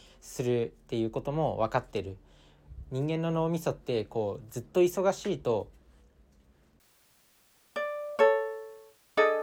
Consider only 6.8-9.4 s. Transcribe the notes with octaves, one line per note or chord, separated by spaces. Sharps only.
D5
A4 C#5
D4 G#4 A4 D#5